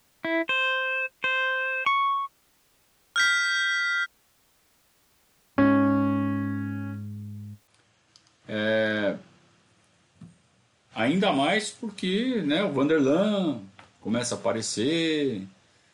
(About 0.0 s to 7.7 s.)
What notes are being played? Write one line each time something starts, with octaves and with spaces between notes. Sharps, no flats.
E4
C5
C5
C#6
F6 G6 B6
G#2 G#3 C#4